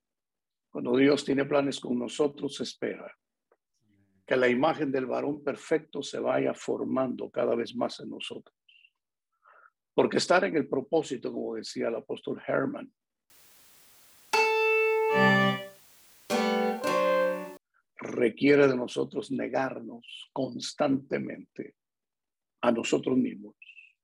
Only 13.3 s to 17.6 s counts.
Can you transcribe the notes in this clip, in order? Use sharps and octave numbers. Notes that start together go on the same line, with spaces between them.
A4
C3 G3 D5
G3 A3 B3
F#3 D4 C5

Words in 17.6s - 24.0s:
requiere de nosotros negarnos constantemente a nosotros mismos.